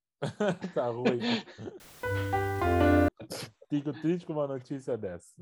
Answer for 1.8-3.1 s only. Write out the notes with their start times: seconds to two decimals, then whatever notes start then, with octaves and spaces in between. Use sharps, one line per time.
2.03 G2 B4
2.33 G4
2.61 F2 F4
2.81 D4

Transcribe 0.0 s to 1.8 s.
tá ruim.